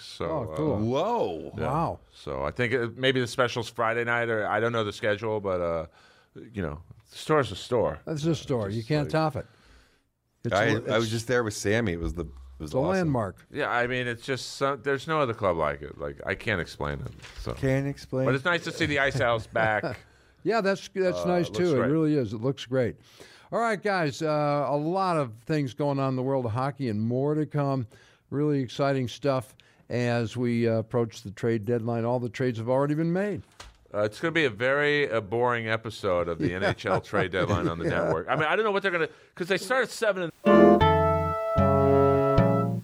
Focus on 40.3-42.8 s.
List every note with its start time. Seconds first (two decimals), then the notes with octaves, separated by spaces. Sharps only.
40.46 E2 G#3 A3 F4 D5
40.81 F2 D#3 A4 E5
41.58 F#2 C#3 G3
42.38 A#2 F3 G3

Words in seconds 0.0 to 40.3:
So, Oh, cool. uh, Whoa! yeah. Wow. So I think it, maybe the special's Friday night, or I don't know the schedule, but uh, you know, the store's a store. That's a story. You can't top it. It's, I, a- I was just there with Sammy. It was the it was a awesome. landmark. Yeah, I mean, it's just some, there's no other club like it. Like I can't explain it. So, Can't explain. but it's nice to see the Ice House back. Yeah, that's that's nice looks too. It great. really is. It looks great. All right, guys. Uh, a lot of things going on in the world of hockey, and more to come. Really exciting stuff as we uh, approach the trade deadline. All the trades have already been made. Uh, it's going to be a very uh, boring episode of the NHL trade deadline on the network. I mean, I don't know what they're going to because they start at seven in